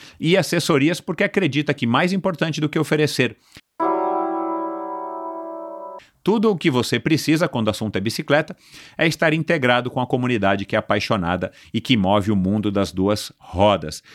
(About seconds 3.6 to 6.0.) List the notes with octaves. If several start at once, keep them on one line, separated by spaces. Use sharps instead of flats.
F#3 G3 E4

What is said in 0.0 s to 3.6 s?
e assessorias porque acredita que mais importante do que oferecer